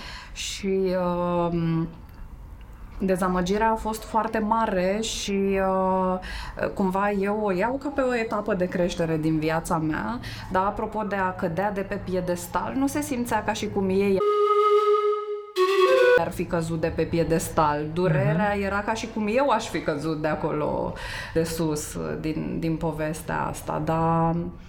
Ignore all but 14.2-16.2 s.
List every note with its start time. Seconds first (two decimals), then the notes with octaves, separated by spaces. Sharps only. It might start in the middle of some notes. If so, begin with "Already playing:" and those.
Already playing: G#4
15.56 F#4
15.67 G4
15.77 F#4
15.87 C5
15.96 B4